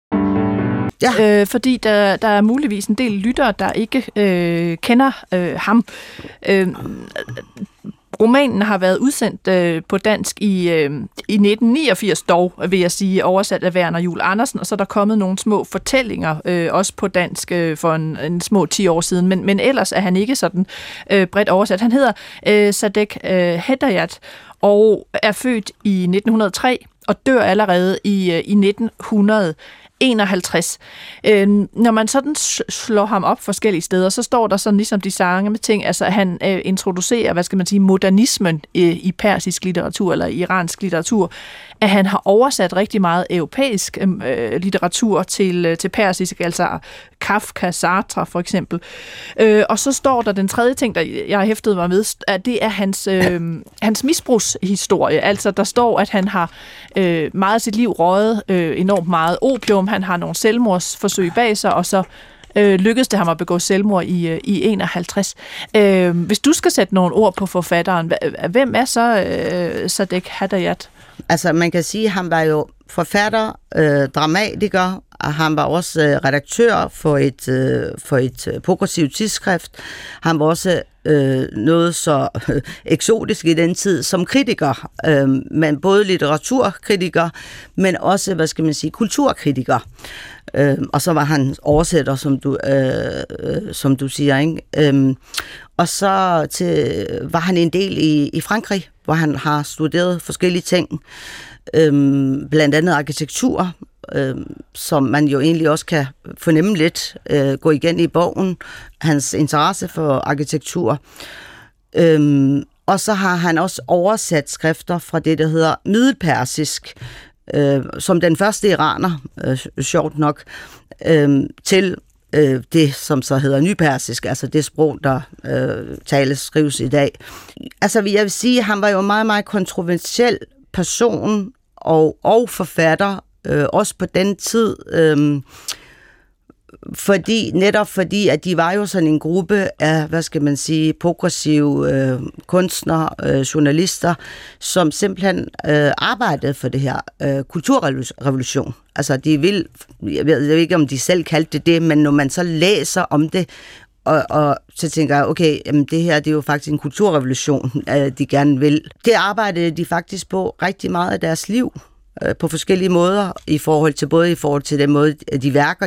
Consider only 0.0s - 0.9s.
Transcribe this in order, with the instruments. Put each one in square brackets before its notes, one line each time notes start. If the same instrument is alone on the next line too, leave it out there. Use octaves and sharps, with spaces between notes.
[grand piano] D2 D3 A3 [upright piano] G2
[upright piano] A2
B2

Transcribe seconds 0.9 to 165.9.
Ja. Øh, fordi der, der er muligvis en del lyttere, der ikke øh, kender øh, ham. Øh, romanen har været udsendt øh, på dansk i, øh, i 1989 dog, vil jeg sige, oversat af Werner Jul Andersen, og så er der kommet nogle små fortællinger, øh, også på dansk øh, for en, en små 10 år siden, men, men ellers er han ikke sådan øh, bredt oversat. Han hedder øh, Sadek øh, Hedayat, og er født i 1903 og dør allerede i, øh, i 1900. 51. Øh, når man sådan slår ham op forskellige steder, så står der sådan ligesom de sange med ting, altså han øh, introducerer, hvad skal man sige, modernismen øh, i persisk litteratur eller iransk litteratur at han har oversat rigtig meget europæisk øhm, øh, litteratur til, øh, til persisk, altså Kafka, Sartre for eksempel. Øh, og så står der den tredje ting, der jeg har hæftet mig med, at det er hans, øh, hans misbrugshistorie. Altså der står, at han har øh, meget af sit liv røget øh, enormt meget opium, han har nogle selvmordsforsøg bag sig, og så øh, lykkedes det ham at begå selvmord i, øh, i 51. Øh, hvis du skal sætte nogle ord på forfatteren, hvem er så øh, Sadek Hadayat? Altså, man kan sige, at han var jo forfatter, øh, dramatiker, og han var også øh, redaktør for et, øh, for et øh, progressivt tidsskrift. Han var også øh, noget så øh, eksotisk i den tid som kritiker, øh, men både litteraturkritiker, men også, hvad skal man sige, kulturkritiker. Øh, og så var han oversætter, som du, øh, øh, som du siger. Ikke? Øh, og så til, var han en del i, i Frankrig, hvor han har studeret forskellige ting, øhm, blandt andet arkitektur, øhm, som man jo egentlig også kan fornemme lidt, øh, gå igen i bogen, hans interesse for arkitektur. Øhm, og så har han også oversat skrifter fra det, der hedder middelpersisk, øh, som den første iraner, øh, sjovt nok, øh, til øh, det, som så hedder nypersisk, altså det sprog, der øh, tales, skrives i dag. Altså, jeg vil sige, at han var jo en meget, meget kontroversiel person og, og forfatter, øh, også på den tid. Øh, fordi, netop fordi, at de var jo sådan en gruppe af, hvad skal man sige, progressive øh, kunstnere, øh, journalister, som simpelthen øh, arbejdede for det her øh, kulturrevolution. Altså, de vil, jeg ved, jeg ved ikke, om de selv kaldte det det, men når man så læser om det, og, og så tænker jeg, okay, jamen det her det er jo faktisk en kulturrevolution, øh, de gerne vil. Det arbejdede de faktisk på rigtig meget af deres liv Øh, på forskellige måder, i forhold til både i forhold til den måde, de værker,